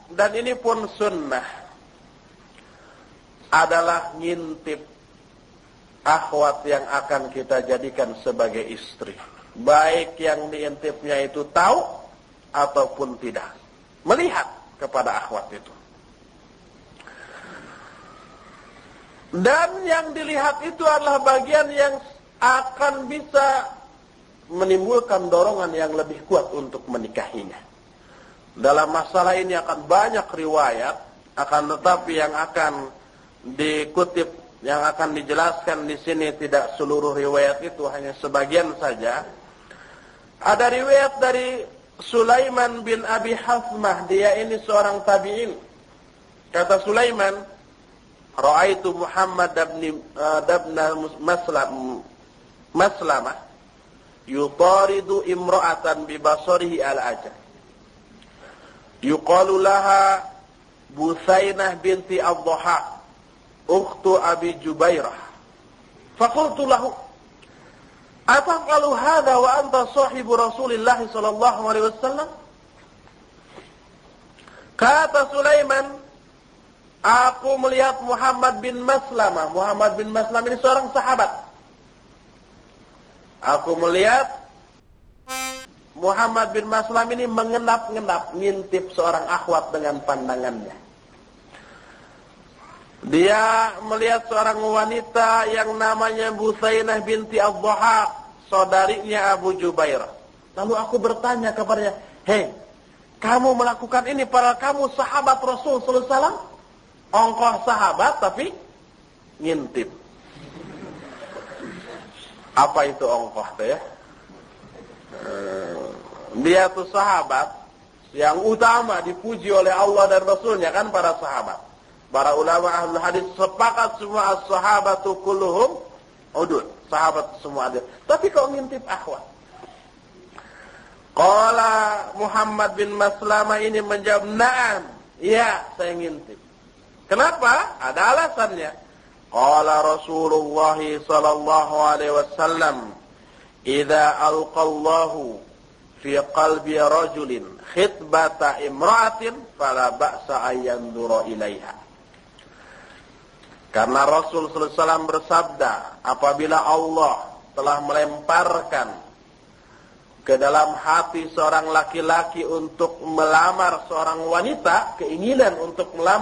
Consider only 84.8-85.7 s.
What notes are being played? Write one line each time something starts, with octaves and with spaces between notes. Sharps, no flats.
C4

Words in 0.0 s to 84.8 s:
dan ini pun sunnah, adalah ngintip akhwat yang akan kita jadikan sebagai istri. Baik yang diintipnya itu tahu ataupun tidak. Melihat kepada akhwat itu. Dan yang dilihat itu adalah bagian yang akan bisa menimbulkan dorongan yang lebih kuat untuk menikahinya. Dalam masalah ini akan banyak riwayat, akan tetapi yang akan dikutip, yang akan dijelaskan di sini tidak seluruh riwayat itu, hanya sebagian saja. Ada riwayat dari Sulaiman bin Abi Hafmah, dia ini seorang tabi'in. Kata Sulaiman, Ra'aitu Muhammad dabni, uh, dabna Maslam maslamah yutaridu imra'atan bi basarihi al-ajal yuqalu laha Busainah binti Abdhaha ukhtu Abi Jubairah faqultu lahu ataqalu hadha wa anta sahibu Rasulillah sallallahu alaihi wasallam kata Sulaiman Aku melihat Muhammad bin Maslamah. Muhammad bin Maslamah ini seorang sahabat. Aku melihat